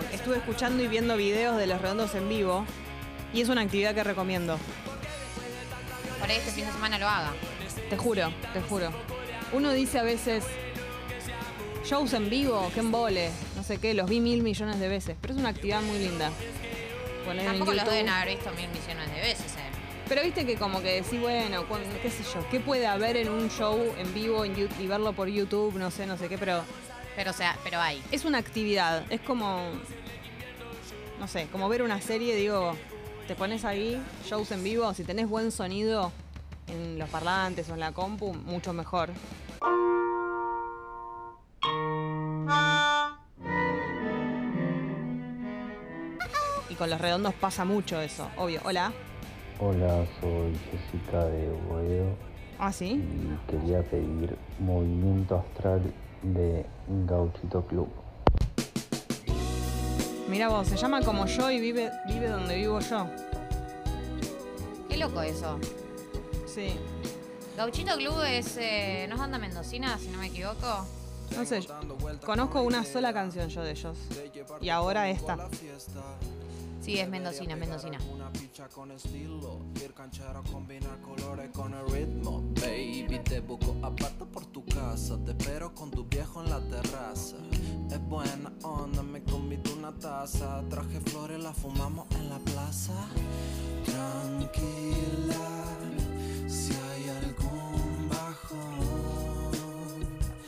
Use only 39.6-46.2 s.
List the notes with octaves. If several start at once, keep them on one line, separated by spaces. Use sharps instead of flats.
F4 A#4 D6
D#3 A#4 C#6
D4
F2 D3 A#4 B4
D#3 G3 G#3 B3 D#4 A4
D#3 F3 G3 C4
B3
G#3 B3
E3 C4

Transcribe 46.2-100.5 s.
Y con los redondos pasa mucho eso, obvio. Hola. Hola, soy Jessica de Boedo Ah, sí. y quería pedir Movimiento Astral de Gauchito Club. Mira vos, se llama como yo y vive, vive donde vivo yo. Qué loco eso. Sí. Gauchito Club es. Eh, ¿No es banda mendocina, si no me equivoco? No sé, conozco una sola canción yo de ellos. Y ahora esta. Sí, es mendocina, mendocina. Una picha con estilo, ir canchero, combinar colores con el ritmo. Baby, te busco aparte por tu casa, te espero con tu viejo en la terraza. Es buena onda, me convido una taza, traje flores, la fumamos en la plaza. Tranquila, si hay algún bajón,